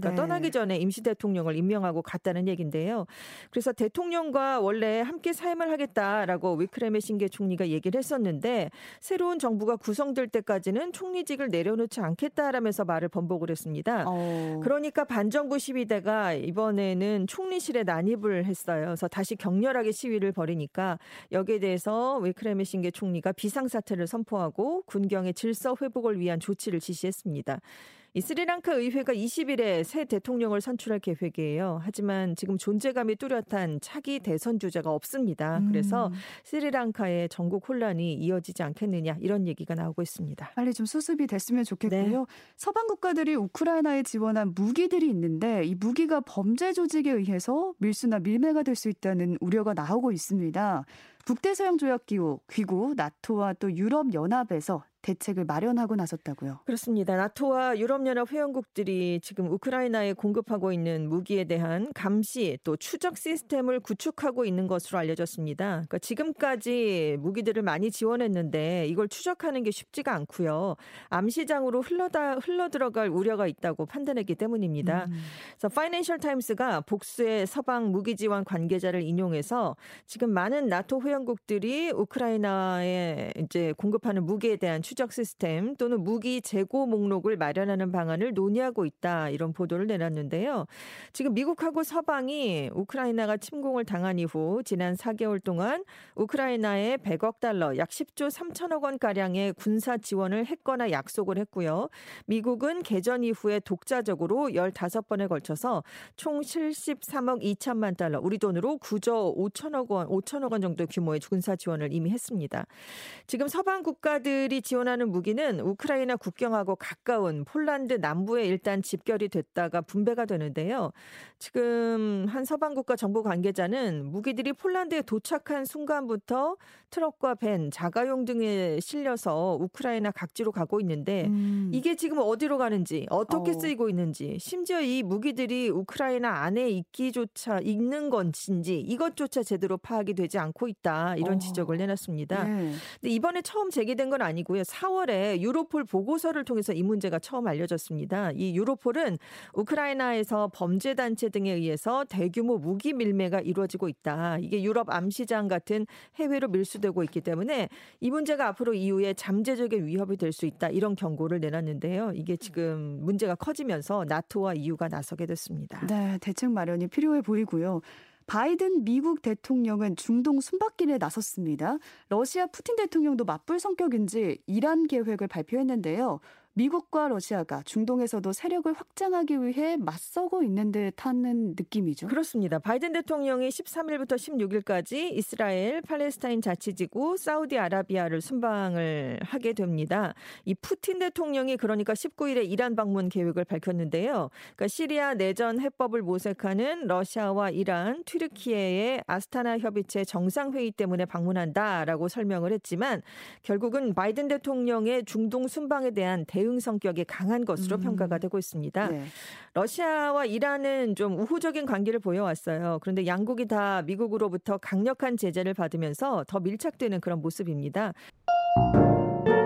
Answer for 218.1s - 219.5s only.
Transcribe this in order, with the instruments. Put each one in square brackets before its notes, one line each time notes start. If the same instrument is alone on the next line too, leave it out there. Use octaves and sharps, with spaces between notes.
[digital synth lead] F5
[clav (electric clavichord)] B1
[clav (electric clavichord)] A#2 D3 [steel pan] F#3 G#3 F4
[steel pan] F#3 A#3 A#4 [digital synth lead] A4